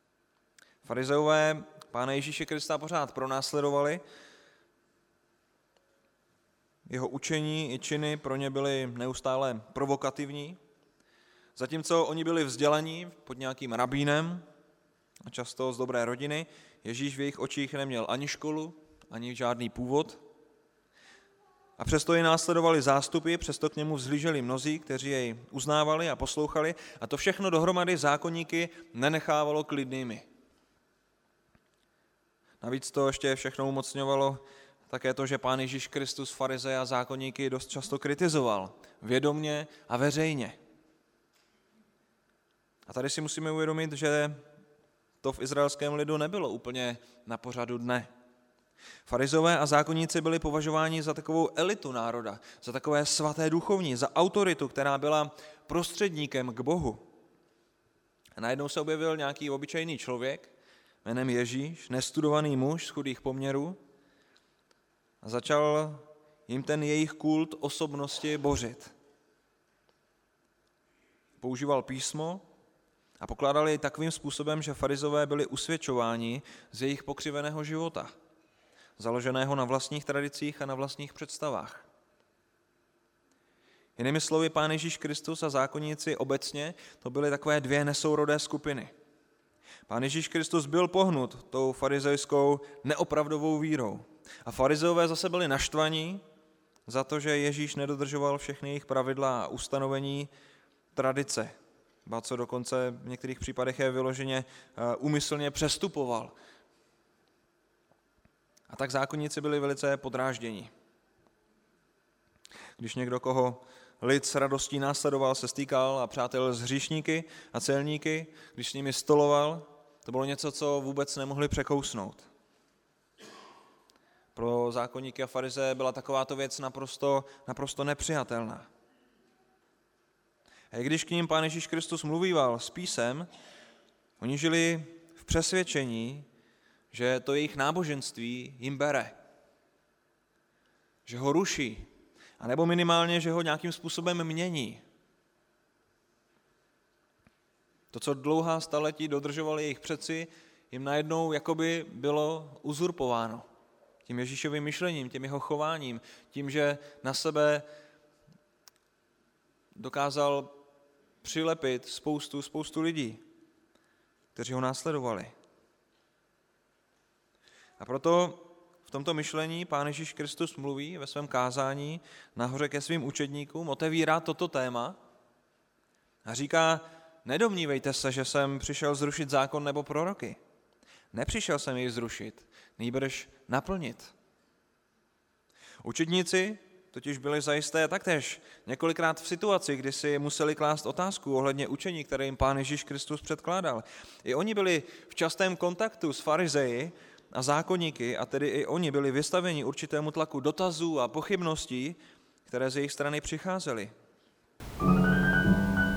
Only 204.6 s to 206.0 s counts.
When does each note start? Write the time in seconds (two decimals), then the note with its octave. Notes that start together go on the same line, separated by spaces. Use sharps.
204.80 F#1 F#2 D3 F3 D6
204.88 D#6
204.96 F6
205.04 F#6
205.12 G6
205.23 G6
205.33 F#6
205.45 A1 G2 E3
205.77 F#6